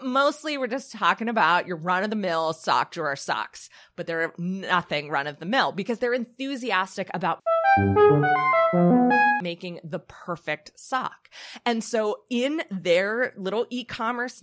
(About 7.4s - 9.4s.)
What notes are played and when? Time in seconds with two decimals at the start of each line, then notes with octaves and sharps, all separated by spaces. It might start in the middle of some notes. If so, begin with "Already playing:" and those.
7.46 E5
7.64 G5
7.77 G2
7.96 G#4
8.10 D3
8.23 F#5
8.36 C6
8.53 E5
8.73 F3
8.90 B3
9.10 G#5